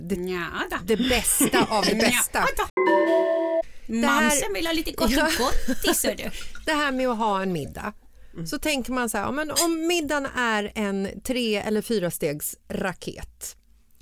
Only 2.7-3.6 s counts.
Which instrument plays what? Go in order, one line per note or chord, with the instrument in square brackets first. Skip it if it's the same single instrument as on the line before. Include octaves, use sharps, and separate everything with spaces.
[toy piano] F#4
[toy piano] E4 [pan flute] D5
[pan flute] E5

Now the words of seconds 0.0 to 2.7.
Det, Ja, då. det bästa av det bästa.